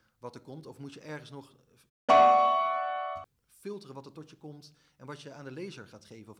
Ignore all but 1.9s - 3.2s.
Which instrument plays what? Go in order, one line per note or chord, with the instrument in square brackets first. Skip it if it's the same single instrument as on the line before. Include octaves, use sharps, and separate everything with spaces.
[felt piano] D5 E5 F#5 C#6